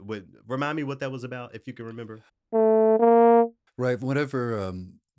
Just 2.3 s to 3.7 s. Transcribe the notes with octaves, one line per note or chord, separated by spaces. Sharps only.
A3
A#3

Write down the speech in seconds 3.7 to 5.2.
Right. Whatever, um,